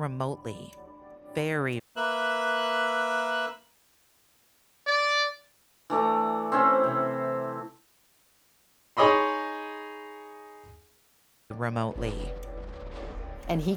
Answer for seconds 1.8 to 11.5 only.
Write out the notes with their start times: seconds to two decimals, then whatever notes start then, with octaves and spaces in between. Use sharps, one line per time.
1.96 A#3 B4 E5 F#6
4.87 D5
5.90 E3 A3 D5 A#5
6.52 C4 C#4 E4 C5
6.84 C3
8.97 D#4 G#4 C#5 D#5 B5 C6